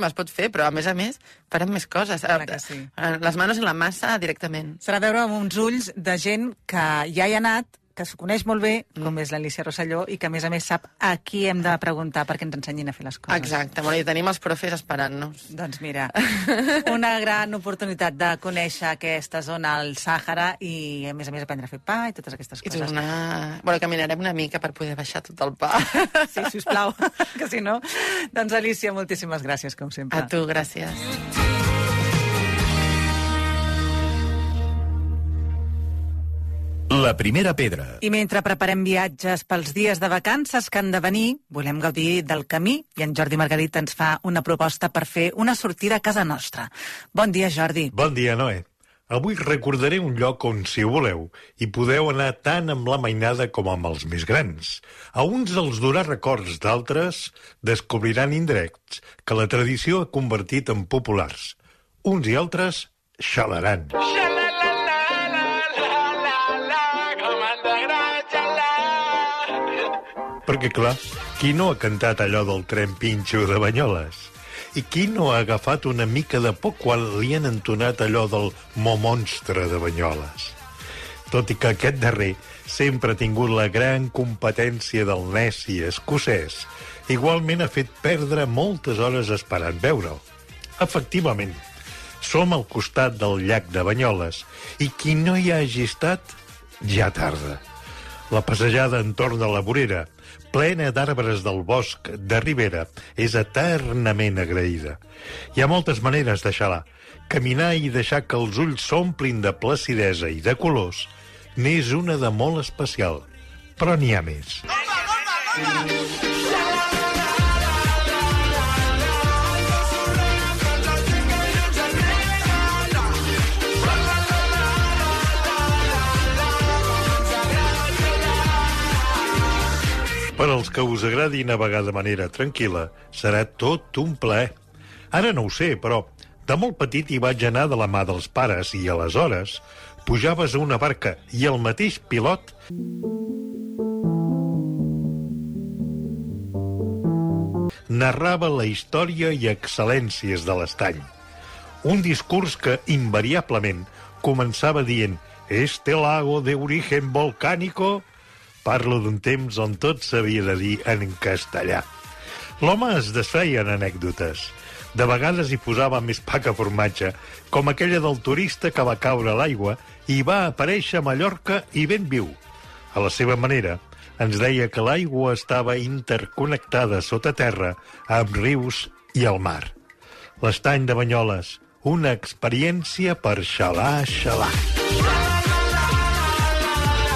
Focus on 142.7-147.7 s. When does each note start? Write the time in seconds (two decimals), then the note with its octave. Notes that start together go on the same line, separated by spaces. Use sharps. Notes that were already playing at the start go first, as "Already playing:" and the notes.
Already playing: F3
142.78 A#3
143.03 A3
143.28 C4
143.53 A3
143.79 A3
144.03 E3
144.28 C4
144.54 D#3
144.79 D#2
145.04 D#2
145.29 D#2
145.54 G3
145.79 D#2
146.04 A3
146.29 G2
146.54 G2
146.79 A3
147.04 E3
147.29 G2
147.54 F3